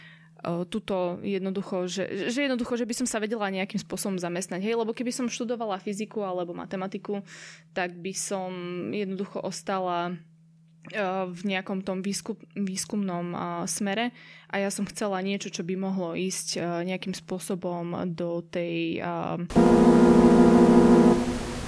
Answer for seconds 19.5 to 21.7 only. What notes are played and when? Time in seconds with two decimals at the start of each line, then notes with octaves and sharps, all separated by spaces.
19.56 F3 G#3 A#3 B3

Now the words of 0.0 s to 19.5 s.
tuto jednoducho, že, že jednoducho, že by som sa vedela nejakým spôsobom zamestnať. Hej, lebo keby som študovala fyziku alebo matematiku, tak by som jednoducho ostala v nejakom tom výskum, výskumnom smere a ja som chcela niečo, čo by mohlo ísť nejakým spôsobom do tej